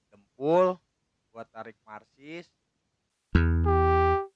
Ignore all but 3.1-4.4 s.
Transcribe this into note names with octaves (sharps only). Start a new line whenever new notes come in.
E2
G4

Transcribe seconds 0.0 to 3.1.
dempul gua tarik marsis